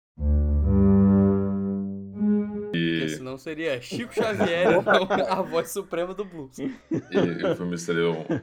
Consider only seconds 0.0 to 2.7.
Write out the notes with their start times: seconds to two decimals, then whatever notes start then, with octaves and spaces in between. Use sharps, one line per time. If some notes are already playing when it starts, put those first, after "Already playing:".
0.20 D2
0.63 G2
2.18 G#3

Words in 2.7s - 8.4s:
E- Porque senão seria Chico Xavier, e não a voz suprema do blues. E, e o filme estreou.